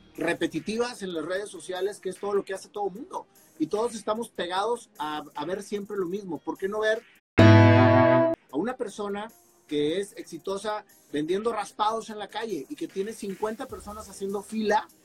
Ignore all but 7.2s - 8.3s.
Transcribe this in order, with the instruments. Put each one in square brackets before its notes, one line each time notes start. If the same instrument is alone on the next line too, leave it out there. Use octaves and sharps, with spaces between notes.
[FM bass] G#2 [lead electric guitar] B2 [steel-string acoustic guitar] E4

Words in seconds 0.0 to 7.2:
repetitivas en las redes sociales, que es todo lo que hace todo el mundo. Y todos estamos pegados a, a, ver siempre lo mismo. ¿Por qué no ver